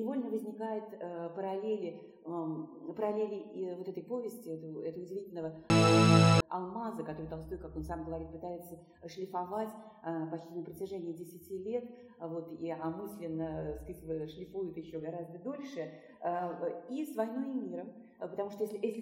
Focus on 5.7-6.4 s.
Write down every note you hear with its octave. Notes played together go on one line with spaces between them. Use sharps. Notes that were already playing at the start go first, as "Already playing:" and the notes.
Already playing: A2 E3 E6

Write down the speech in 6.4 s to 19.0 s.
алмаза, который Толстой, как он сам говорит, пытается шлифовать э, почти на протяжении 10 лет, вот, и а мысленно, сказать, шлифует еще гораздо дольше, э, и с «Войной и миром», потому что если, если